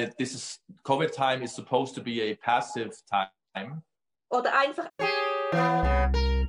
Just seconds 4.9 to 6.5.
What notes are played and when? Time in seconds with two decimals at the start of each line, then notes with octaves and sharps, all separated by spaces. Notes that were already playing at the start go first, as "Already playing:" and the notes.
4.99 G4 G#4 C#5
5.52 E3 B3
5.83 C2 C#3 B3
6.14 A#4